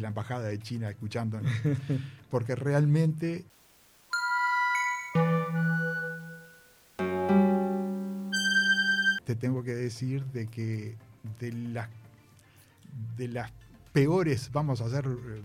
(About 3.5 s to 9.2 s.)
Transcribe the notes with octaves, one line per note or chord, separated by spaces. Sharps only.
B5 F6
C#7
E3 D5
F#6
F#2
G3
G6